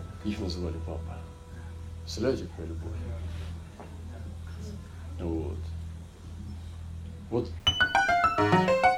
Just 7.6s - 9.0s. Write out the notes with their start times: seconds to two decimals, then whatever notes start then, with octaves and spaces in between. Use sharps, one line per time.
7.67 F#7
7.80 F#6
7.95 G5
8.09 F5
8.24 E6
8.38 G#2
8.52 F#3
8.68 C5
8.84 F#5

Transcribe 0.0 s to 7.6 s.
их называли папа. Представляете, какая любовь? Вот. Вот